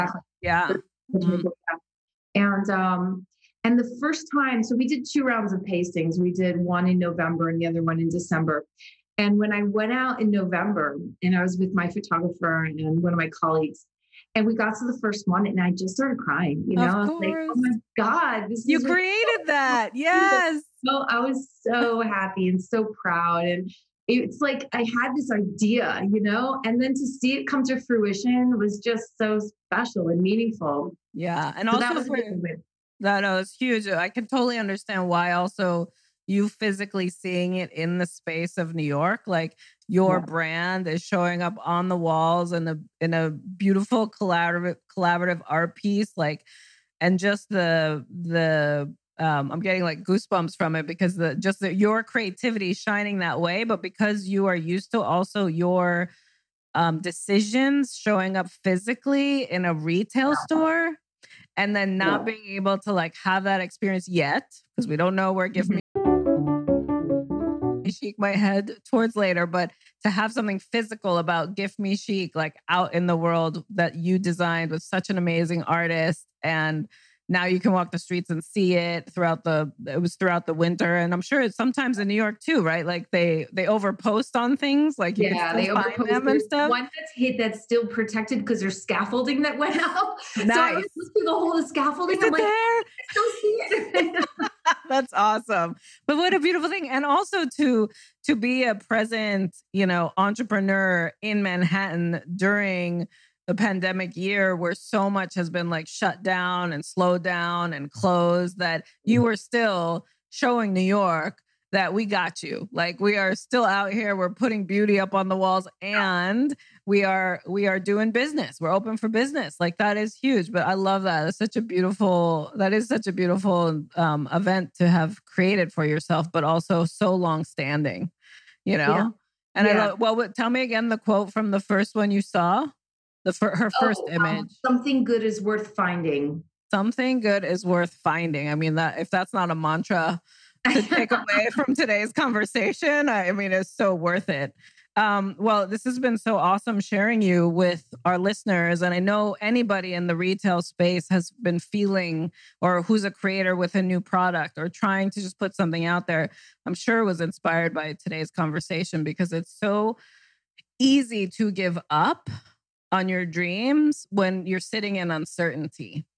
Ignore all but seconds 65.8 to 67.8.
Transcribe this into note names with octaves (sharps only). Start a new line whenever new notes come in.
G4
D2 D4 F#4
C#4 E4
D3
D4
C#2 C#4
D4
C#3 E3
C#4
C#2 D4
E4
D4
B2 D4 F#4